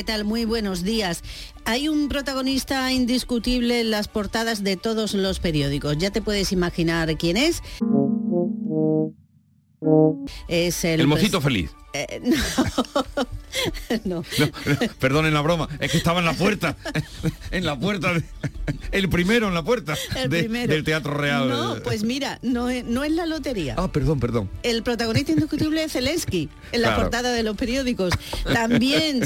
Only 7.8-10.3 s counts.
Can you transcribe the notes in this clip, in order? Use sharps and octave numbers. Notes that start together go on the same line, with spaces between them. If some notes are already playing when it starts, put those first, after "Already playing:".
Already playing: G#3 A#3
C#3
F3
D#3
D#3 C#4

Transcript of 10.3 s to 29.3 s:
Es el, el mocito feliz. Eh, no. Perdonen la broma, es que estaba en la puerta, en la puerta, el primero en la puerta del Teatro Real. No, pues mira, no es, no es la lotería. Ah, perdón, perdón. El protagonista indiscutible es Zelensky, en la portada de los periódicos. También